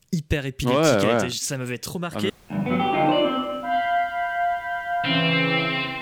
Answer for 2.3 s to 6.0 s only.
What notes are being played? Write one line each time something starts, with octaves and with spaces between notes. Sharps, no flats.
D2 G2
F#3 B3
G4
D3 D#4 F4
C5 D5
C4
F5 B5 G6
C#3 E3 C4